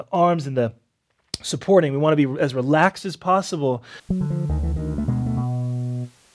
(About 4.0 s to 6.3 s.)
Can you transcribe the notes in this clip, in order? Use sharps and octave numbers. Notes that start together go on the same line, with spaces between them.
F#3
D3
F3
D2 D#3
E3
D2 D#3
A3
B2 G#3
A3
B2